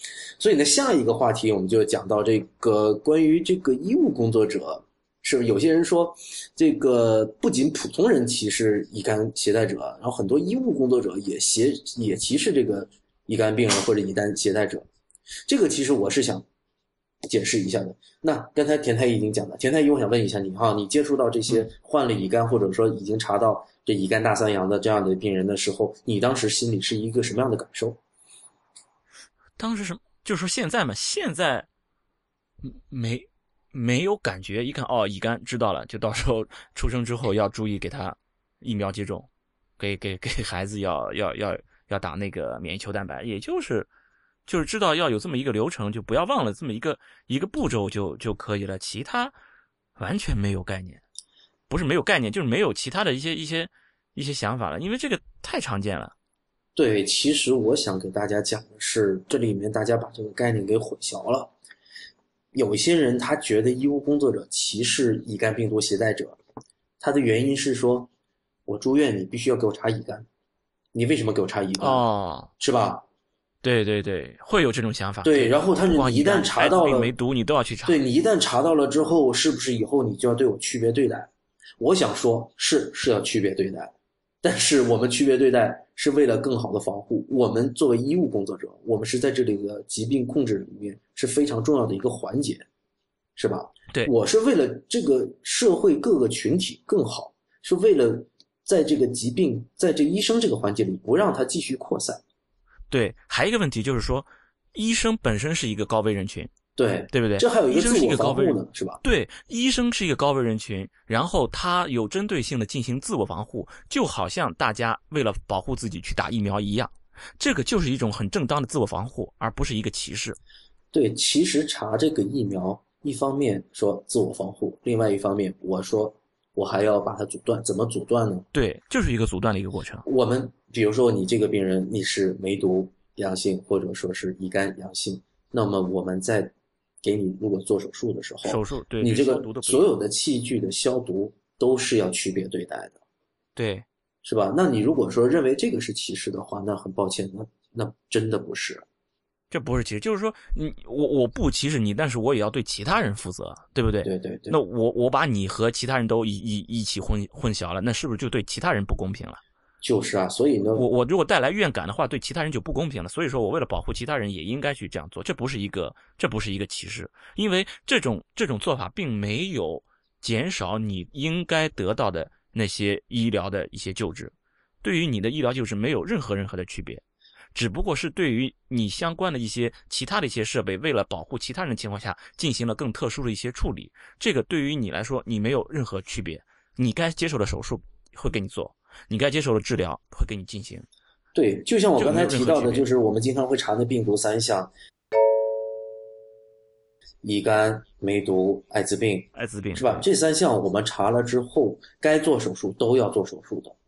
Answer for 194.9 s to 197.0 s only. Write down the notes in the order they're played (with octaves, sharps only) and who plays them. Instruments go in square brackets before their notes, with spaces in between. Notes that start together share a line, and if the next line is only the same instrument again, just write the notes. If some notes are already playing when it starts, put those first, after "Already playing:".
[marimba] A4 C#5 E5 A#5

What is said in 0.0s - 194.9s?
所以呢，下一个话题我们就讲到这个关于这个医务工作者。是有些人说，这个不仅普通人歧视乙肝携带者，然后很多医务工作者也携也歧视这个乙肝病人或者乙肝携带者。这个其实我是想解释一下的。那刚才田太医已经讲了，田太医，我想问一下你哈，你接触到这些患了乙肝或者说已经查到这乙肝大三阳的这样的病人的时候，你当时心里是一个什么样的感受？当时什么？就是说现在嘛，现在没。没有感觉，一看哦，乙肝知道了，就到时候出生之后要注意给他疫苗接种，给给给孩子要要要要打那个免疫球蛋白，也就是就是知道要有这么一个流程，就不要忘了这么一个一个步骤就就可以了，其他完全没有概念，不是没有概念，就是没有其他的一些一些一些想法了，因为这个太常见了。对，其实我想给大家讲的是，这里面大家把这个概念给混淆了。有一些人他觉得医务工作者歧视乙肝病毒携带者，他的原因是说，我住院你必须要给我查乙肝，你为什么给我查乙肝？哦，是吧？对对对，会有这种想法。对，然后他你一旦查到了没毒，你都要去查。对你一旦查到了之后，是不是以后你就要对我区别对待？我想说，是是要区别对待。但是我们区别对待是为了更好的防护。我们作为医务工作者，我们是在这里的疾病控制里面是非常重要的一个环节，是吧？对，我是为了这个社会各个群体更好，是为了在这个疾病在这医生这个环节里不让它继续扩散。对，还有一个问题就是说，医生本身是一个高危人群。对，对不对？这还有一个自我防护呢，是吧？对，医生是一个高危人群，然后他有针对性的进行自我防护，就好像大家为了保护自己去打疫苗一样，这个就是一种很正当的自我防护，而不是一个歧视。对，其实查这个疫苗，一方面说自我防护，另外一方面我说我还要把它阻断，怎么阻断呢？对，就是一个阻断的一个过程。我们比如说你这个病人你是梅毒阳性，或者说是乙肝阳性，那么我们在给你如果做手术的时候，手术对你这个所有的器具的消毒都是要区别对待的，对，是吧？那你如果说认为这个是歧视的话，那很抱歉，那那真的不是，这不是歧视，就是说你我我不歧视你，但是我也要对其他人负责，对不对？对对对。那我我把你和其他人都一一一起混混淆了，那是不是就对其他人不公平了？就是啊，所以呢，我我如果带来怨感的话，对其他人就不公平了。所以说我为了保护其他人，也应该去这样做。这不是一个，这不是一个歧视，因为这种这种做法并没有减少你应该得到的那些医疗的一些救治，对于你的医疗救治没有任何任何的区别。只不过是对于你相关的一些其他的一些设备，为了保护其他人情况下进行了更特殊的一些处理。这个对于你来说，你没有任何区别。你该接受的手术会给你做，你该接受的治疗会给你进行。对，就像我刚才提到的，就是我们经常会查的病毒三项：